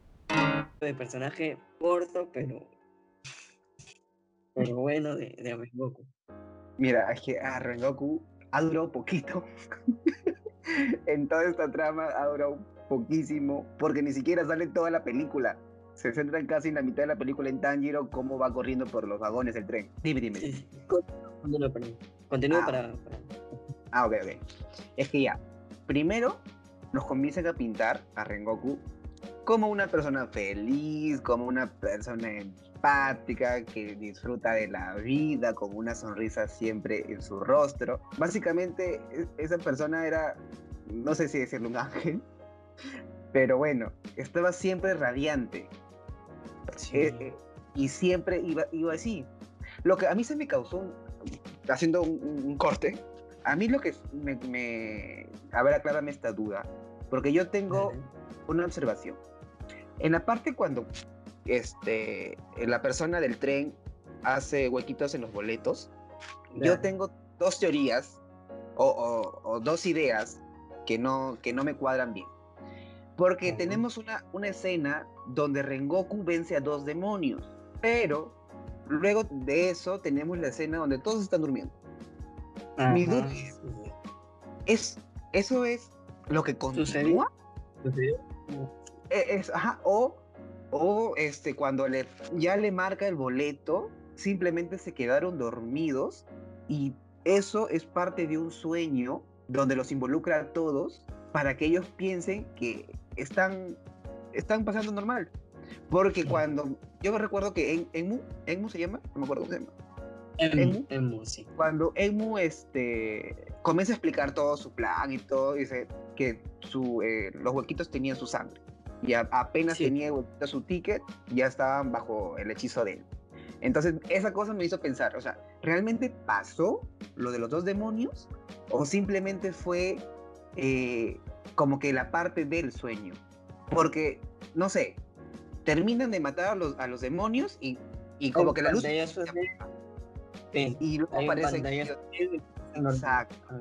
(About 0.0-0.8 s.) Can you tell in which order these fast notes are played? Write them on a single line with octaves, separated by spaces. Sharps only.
G#2 D#3 C#4 D3